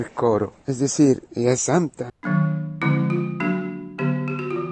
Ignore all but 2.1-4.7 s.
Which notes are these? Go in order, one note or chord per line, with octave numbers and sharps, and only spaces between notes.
D#3 F#3 A#3 D4
D3 F3 G#3 C4 E4
F4
F#3 A#3 D4 F#4
D3 F#3 B3 G4
G4
F#4
F4
E3